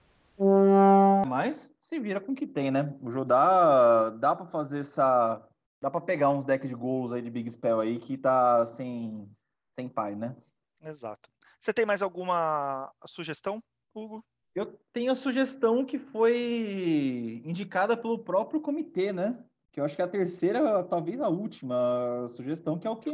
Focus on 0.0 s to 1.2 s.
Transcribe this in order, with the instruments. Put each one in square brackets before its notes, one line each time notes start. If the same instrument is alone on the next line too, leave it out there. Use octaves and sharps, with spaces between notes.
[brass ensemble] G3